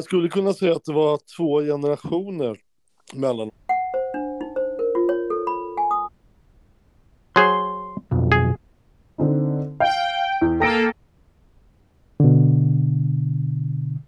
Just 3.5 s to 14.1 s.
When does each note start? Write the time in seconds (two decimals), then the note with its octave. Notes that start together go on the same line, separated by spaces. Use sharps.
3.69 F#5
3.94 C5
4.14 D4
4.41 D#4
4.56 C5
4.79 A#4
4.95 F4
5.09 C#5
5.30 A4
5.47 B5
5.77 G#5
5.91 D#6
7.36 F#3 G#4 C5 C6
8.11 B1 F2
8.32 G#4
9.18 D3 C4 D#4
9.80 F5 G5
10.41 E2
10.60 A#3 A4 G5 A#6 D7
12.20 B2 D3